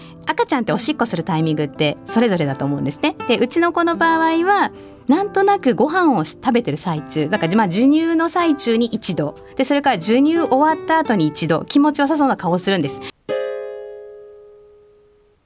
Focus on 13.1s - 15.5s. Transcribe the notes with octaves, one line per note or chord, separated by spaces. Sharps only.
G#4 C5 D5 E5